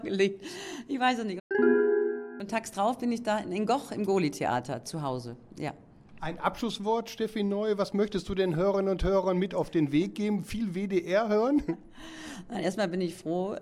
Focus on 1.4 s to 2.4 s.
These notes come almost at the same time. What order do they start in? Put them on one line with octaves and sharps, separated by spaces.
G4 G#4 B3 F4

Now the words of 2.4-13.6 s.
Und tags drauf bin ich da in Goch im Goli-Theater zu Hause. Ja. Ein Abschlusswort, Steffi Neu. Was möchtest du den Hörerinnen und Hörern mit auf den Weg geben? Viel WDR hören? Nein, Erstmal bin ich froh,